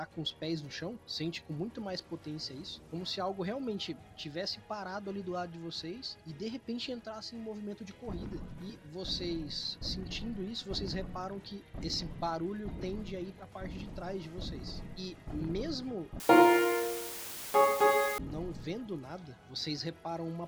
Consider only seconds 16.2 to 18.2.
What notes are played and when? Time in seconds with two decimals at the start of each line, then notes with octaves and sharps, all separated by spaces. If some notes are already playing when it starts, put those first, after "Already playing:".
16.29 F4 A#4
17.54 G#4 C#5
17.80 G#4 C#5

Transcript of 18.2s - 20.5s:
não vendo nada, vocês reparam uma